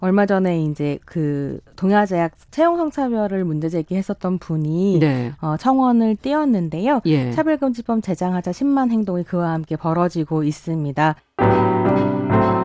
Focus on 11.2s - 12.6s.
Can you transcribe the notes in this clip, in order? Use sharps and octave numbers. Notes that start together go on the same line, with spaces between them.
A2 F#3 B3 D4 G4
C3 G3 D4
A2 F#3 A3 C4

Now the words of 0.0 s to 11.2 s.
얼마 전에 이제 그 동아제약 채용 성차별을 문제 제기했었던 분이 네. 어, 청원을 띄웠는데요. 예. 차별금지법 제정하자 10만 행동이 그와 함께 벌어지고 있습니다.